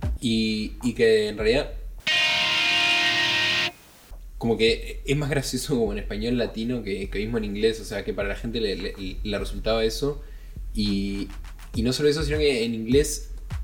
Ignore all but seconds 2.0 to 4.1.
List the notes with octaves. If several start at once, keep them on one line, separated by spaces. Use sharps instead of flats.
D#4 F4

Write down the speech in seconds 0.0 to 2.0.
y, y que en realidad